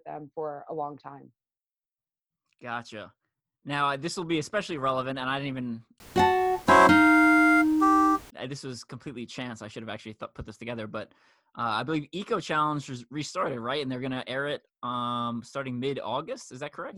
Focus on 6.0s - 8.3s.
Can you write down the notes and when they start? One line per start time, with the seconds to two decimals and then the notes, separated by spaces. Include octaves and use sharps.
6.16 F#4 F#5 A5
6.68 F#3 C#4 E4 C5
6.89 D#4 F5
7.81 G4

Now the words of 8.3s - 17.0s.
this was completely chance i should have actually th- put this together but uh, i believe eco challenge was restarted right and they're going to air it um starting mid-august is that correct?